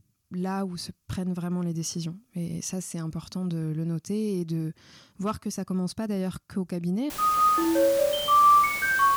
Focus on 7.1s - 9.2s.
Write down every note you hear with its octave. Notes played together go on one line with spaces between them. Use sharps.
D#6
D#6
E4
C#5
D5
G7
D6
D6
C#7
G6
C#6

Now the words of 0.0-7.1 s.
là où se prennent vraiment les décisions. Et ça, c'est important de le noter et de voir que ça commence pas d'ailleurs qu'au cabinet.